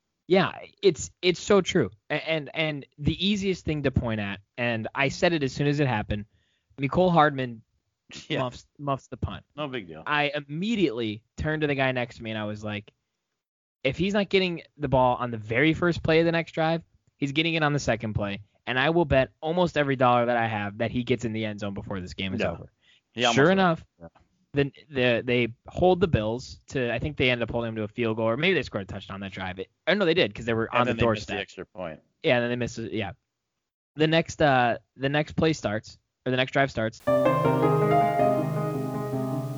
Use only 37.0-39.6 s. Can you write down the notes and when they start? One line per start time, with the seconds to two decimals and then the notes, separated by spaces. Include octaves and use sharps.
37.07 C3 D5
37.25 D#3 C5
37.45 C3 A#4
37.62 D#3 G#4
37.81 G#3
37.91 F5
38.01 G#3
38.19 C3 D#5
38.38 D#3
38.56 G#3
38.74 C3
38.94 G#3
39.13 C3
39.31 D3